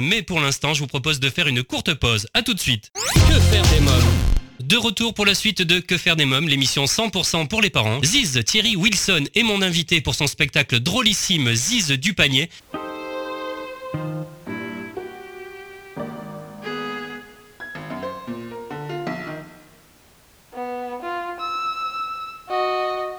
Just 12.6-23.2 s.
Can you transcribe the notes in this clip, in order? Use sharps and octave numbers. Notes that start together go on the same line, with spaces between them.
D#4 G4 A4 C5
D#3 F3
G2 A#2 E4
F#4 G4
G#1 A#3 D5
B3 G#4
G#6
G#1
F#2
C5
A#2
A#4
D3
F4
A#1
D#3
B3
F4
E6
F#4 D#5